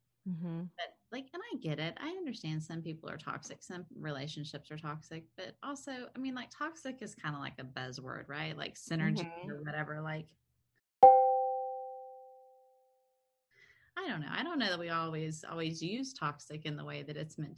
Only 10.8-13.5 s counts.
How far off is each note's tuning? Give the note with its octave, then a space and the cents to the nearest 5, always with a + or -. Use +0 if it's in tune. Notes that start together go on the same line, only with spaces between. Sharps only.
C5 -25 G5 +0